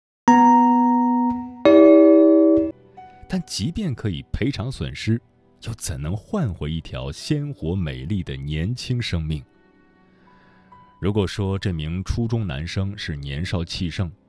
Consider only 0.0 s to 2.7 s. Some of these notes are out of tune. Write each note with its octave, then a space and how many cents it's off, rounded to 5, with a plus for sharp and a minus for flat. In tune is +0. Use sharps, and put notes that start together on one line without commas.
B3 +0 A#5 +0
E4 -35 G4 +25 D5 -40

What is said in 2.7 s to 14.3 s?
但即便可以赔偿损失，又怎能换回一条鲜活美丽的年轻生命？如果说这名初中男生是年少气盛，